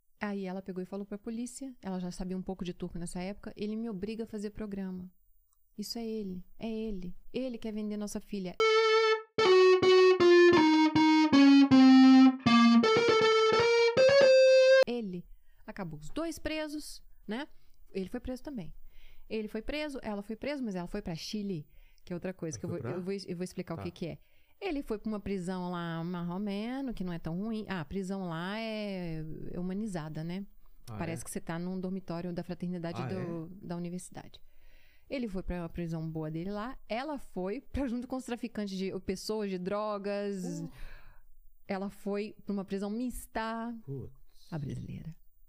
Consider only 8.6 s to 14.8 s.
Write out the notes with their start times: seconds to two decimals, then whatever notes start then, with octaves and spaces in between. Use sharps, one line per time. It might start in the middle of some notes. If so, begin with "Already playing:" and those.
Already playing: A4
9.39 A4
9.45 F#4
9.83 F#4
10.20 F4
10.53 F4
10.58 D#4
10.96 D#4
11.33 C#4
11.71 C4
12.47 A#3
12.84 A4
12.97 A#4
13.09 A4
13.22 A4
13.53 A4
13.60 A#4
13.98 C5
14.09 C#5
14.22 C5